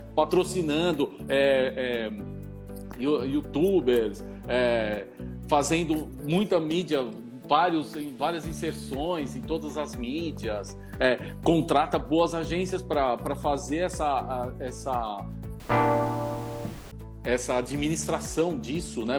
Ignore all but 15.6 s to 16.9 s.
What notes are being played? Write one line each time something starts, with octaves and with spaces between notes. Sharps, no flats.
A#2 E3 A#3 B3 D4 G4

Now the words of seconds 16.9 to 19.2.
essa administração disso, né?